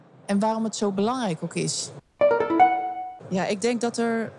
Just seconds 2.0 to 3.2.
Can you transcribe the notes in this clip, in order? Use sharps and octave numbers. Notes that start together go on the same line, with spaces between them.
D5
A#4
A4
E4
F#5